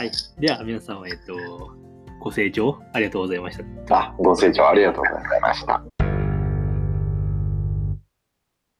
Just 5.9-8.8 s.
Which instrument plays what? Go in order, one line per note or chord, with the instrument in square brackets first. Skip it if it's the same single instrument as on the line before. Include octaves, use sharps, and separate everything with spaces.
[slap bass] G1 E2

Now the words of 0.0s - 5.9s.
はいい。では、皆さんは、えっと、ご清聴ありがとうございました。あ、ご清聴ありがとうございました。